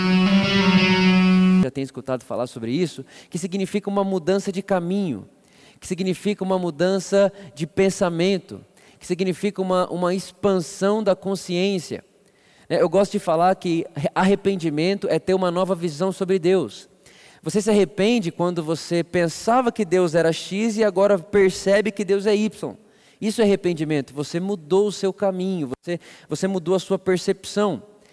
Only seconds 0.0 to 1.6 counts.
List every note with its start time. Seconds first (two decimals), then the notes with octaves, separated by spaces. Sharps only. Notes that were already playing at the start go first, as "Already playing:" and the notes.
Already playing: F#3
0.26 G3
0.44 G3
0.61 F#3
0.77 F#3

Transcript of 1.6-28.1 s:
já tenha escutado falar sobre isso, que significa uma mudança de caminho, que significa uma mudança de pensamento, que significa uma, uma expansão da consciência. Eu gosto de falar que arrependimento é ter uma nova visão sobre Deus. Você se arrepende quando você pensava que Deus era X e agora percebe que Deus é Y. Isso é arrependimento. Você mudou o seu caminho, você, você mudou a sua percepção.